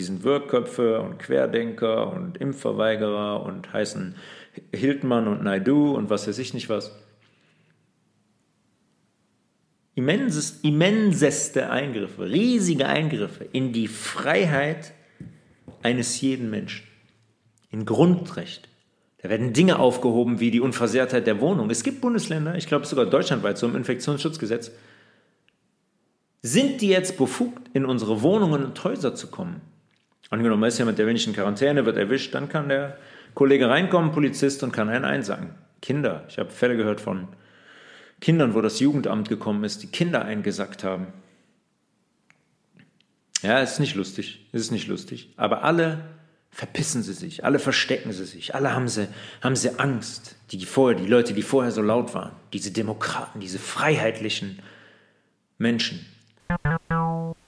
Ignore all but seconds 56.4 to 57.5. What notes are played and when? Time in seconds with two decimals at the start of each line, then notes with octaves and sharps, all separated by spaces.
56.50 F3
56.65 D3
56.71 E3
56.91 E3